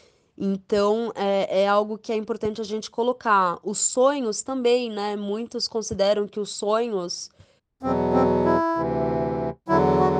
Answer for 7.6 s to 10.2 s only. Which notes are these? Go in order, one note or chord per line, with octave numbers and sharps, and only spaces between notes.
E2 B2 F#3 C4
C4
E4
D2 C3 E3
E2 D3 F#3 E4
F#4